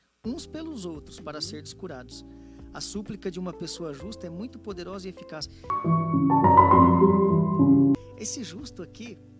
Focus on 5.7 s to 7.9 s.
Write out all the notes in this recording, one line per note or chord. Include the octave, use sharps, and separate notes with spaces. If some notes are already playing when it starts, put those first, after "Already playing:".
Already playing: C#6
E3
C#3
A5
F#2 A#5
B5
F2 C6
G3
E3
C#3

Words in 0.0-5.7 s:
uns pelos outros, para serdes curados. A súplica de uma pessoa justa é muito poderosa e eficaz.